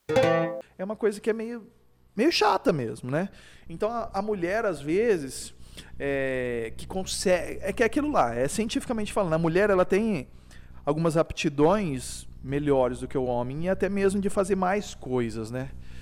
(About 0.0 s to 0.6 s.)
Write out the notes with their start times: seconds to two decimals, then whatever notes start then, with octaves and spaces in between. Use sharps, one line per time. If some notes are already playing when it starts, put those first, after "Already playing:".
0.09 D#3
0.16 C4
0.23 E3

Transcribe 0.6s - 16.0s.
é uma coisa que é meio, meio chata mesmo, né? Então, a, a mulher, às vezes, é, que consegue. É que é aquilo lá, é cientificamente falando, a mulher ela tem algumas aptidões melhores do que o homem e até mesmo de fazer mais coisas, né?